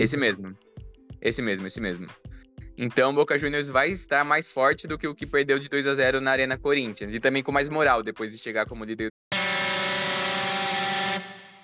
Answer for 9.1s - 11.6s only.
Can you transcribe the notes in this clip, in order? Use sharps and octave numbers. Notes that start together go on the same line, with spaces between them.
F#3 G3